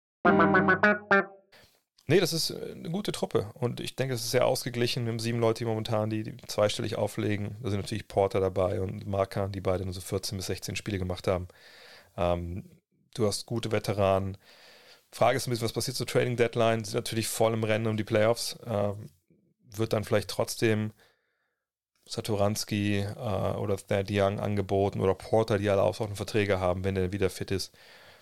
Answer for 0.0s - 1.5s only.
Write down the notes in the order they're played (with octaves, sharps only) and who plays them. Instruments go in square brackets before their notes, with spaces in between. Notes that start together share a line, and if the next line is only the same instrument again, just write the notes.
[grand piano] G2 D#3 G3 [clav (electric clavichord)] F3
[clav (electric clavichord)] E3
F#3
F#3
G#3
G3